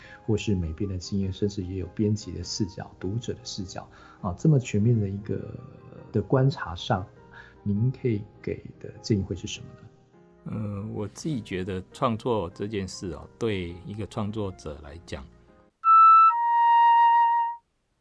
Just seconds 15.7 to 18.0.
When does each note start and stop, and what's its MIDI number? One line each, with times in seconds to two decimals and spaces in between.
15.86 16.27 88
16.31 17.53 82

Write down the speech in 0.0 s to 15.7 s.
或是美编的经验，甚至也有编辑的视角、读者的视角啊，这么全面的一个的观察上，您可以给的建议会是什么呢？嗯，我自己觉得创作这件事哦，对一个创作者来讲，